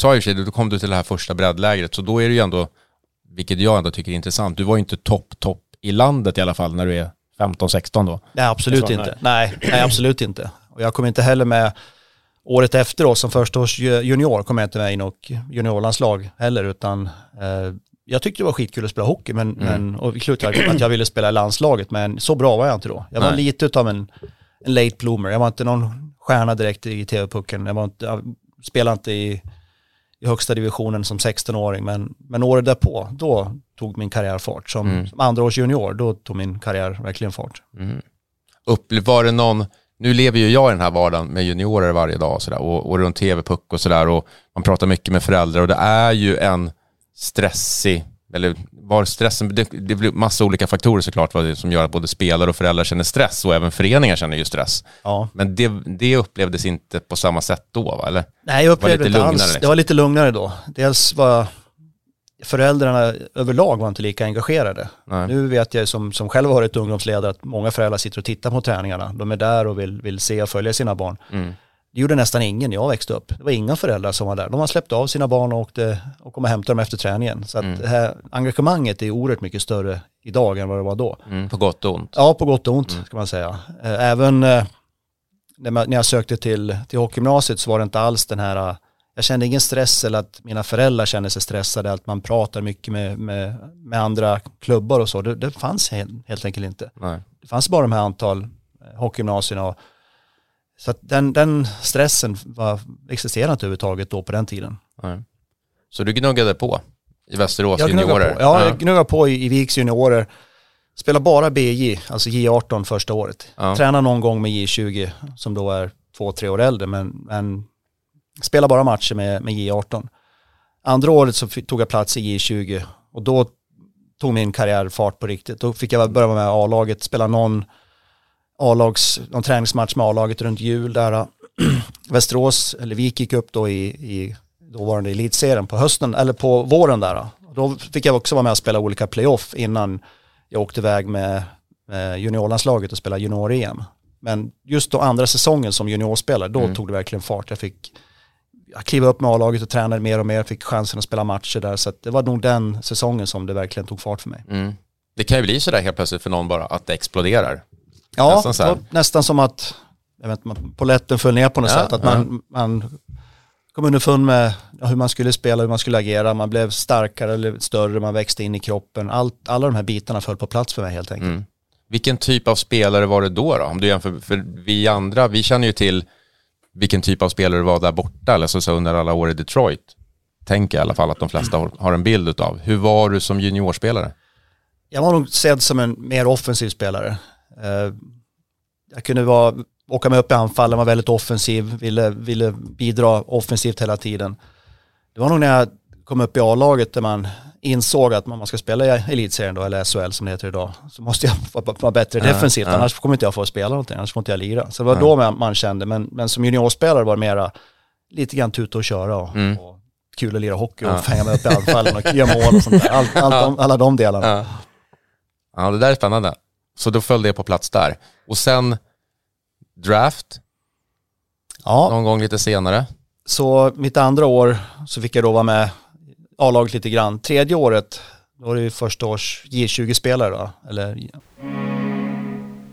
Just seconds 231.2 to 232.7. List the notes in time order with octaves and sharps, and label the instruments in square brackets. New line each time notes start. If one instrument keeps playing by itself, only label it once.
[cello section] C#3 G#3 B3 C#4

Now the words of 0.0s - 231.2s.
sa ju sig, då kom du till det här första breddlägret, så då är det ju ändå, vilket jag ändå tycker är intressant, du var ju inte topp, topp i landet i alla fall när du är 15-16 då? Nej, absolut inte. Nej. nej, absolut inte. Och jag kom inte heller med året efter då som första års junior kom jag inte med i något juniorlandslag heller utan eh, jag tyckte det var skitkul att spela hockey men, mm. men och vi slutade att jag ville spela i landslaget men så bra var jag inte då. Jag var Nej. lite av en, en late bloomer. Jag var inte någon stjärna direkt i TV-pucken. Jag, var inte, jag spelade inte i, i högsta divisionen som 16-åring men, men året därpå, då tog min karriär fart. Som, mm. som andra junior, då tog min karriär verkligen fart. Mm. Upp, var det någon, nu lever ju jag i den här vardagen med juniorer varje dag och, sådär, och, och runt TV-puck och sådär och man pratar mycket med föräldrar och det är ju en stressig, eller var stressen, det, det blir massa olika faktorer såklart vad det som gör att både spelare och föräldrar känner stress och även föreningar känner ju stress. Ja. Men det, det upplevdes inte på samma sätt då va? Eller? Nej, jag upplevde det inte alls. Liksom. Det var lite lugnare då. Dels var föräldrarna överlag var inte lika engagerade. Nej. Nu vet jag som, som själv har varit ungdomsledare att många föräldrar sitter och tittar på träningarna. De är där och vill, vill se och följa sina barn. Mm. Det gjorde nästan ingen när jag växte upp. Det var inga föräldrar som var där. De har släppt av sina barn och, åkte, och kom och hämtade dem efter träningen. Så mm. det här engagemanget är oerhört mycket större idag än vad det var då. Mm, på gott och ont? Ja, på gott och ont mm. ska man säga. Eh, även eh, när jag sökte till, till hockeygymnasiet så var det inte alls den här jag kände ingen stress eller att mina föräldrar kände sig stressade, att man pratar mycket med, med, med andra klubbar och så. Det, det fanns helt, helt enkelt inte. Nej. Det fanns bara de här antal eh, hockeygymnasierna. Så att den, den stressen var, existerade inte överhuvudtaget då på den tiden. Nej. Så du gnuggade på i Västerås jag juniorer? På. Ja, jag gnuggade på i, i Viks juniorer. Spelade bara BJ, alltså J18 första året. Ja. Tränade någon gång med J20 som då är två, tre år äldre men, men Spelade bara matcher med, med J18. Andra året så tog jag plats i J20 och då tog min karriär fart på riktigt. Då fick jag börja med A-laget, spela någon A-lags, någon träningsmatch med A-laget runt jul där Västerås, eller Vik gick upp då i, i dåvarande elitserien på hösten, eller på våren där. Då fick jag också vara med och spela olika playoff innan jag åkte iväg med, med juniorlandslaget och spela junior-EM. Men just då andra säsongen som juniorspelare, då mm. tog det verkligen fart. Jag fick jag kliva upp med A-laget och tränade mer och mer, fick chansen att spela matcher där. Så det var nog den säsongen som det verkligen tog fart för mig. Mm. Det kan ju bli sådär helt plötsligt för någon bara, att det exploderar. Ja, nästan, så nästan som att jag vet, poletten föll ner på något ja, sätt. Att ja. man, man kom underfund med hur man skulle spela, hur man skulle agera. Man blev starkare eller större, man växte in i kroppen. Allt, alla de här bitarna föll på plats för mig helt enkelt. Mm. Vilken typ av spelare var det då, då? Om du jämför, för vi andra, vi känner ju till vilken typ av spelare var där borta, eller så, så under alla år i Detroit. Tänker i alla fall att de flesta har, har en bild av. Hur var du som juniorspelare? Jag var nog sedd som en mer offensiv spelare. Uh, jag kunde vara, åka med upp i anfallen, var väldigt offensiv, ville, ville bidra offensivt hela tiden. Det var nog när jag kom upp i A-laget där man insåg att man ska spela i elitserien då, eller SHL som det heter idag, så måste jag vara bättre defensivt, ja, ja. annars kommer inte jag få spela någonting, annars får inte jag lira. Så det var ja. då man, kände, men, men som juniorspelare var det mera lite grann tuta och köra och, mm. och kul att lira hockey och hänga med upp i anfallen och göra mål och sånt där. Allt de, alla de delarna. Ja. det där är spännande. Så då föll det på plats där. Och sen draft, ja. någon gång lite senare. Så mitt andra år så fick jag då vara med A-laget lite grann. Tredje året, då var det ju första års J20-spelare då, eller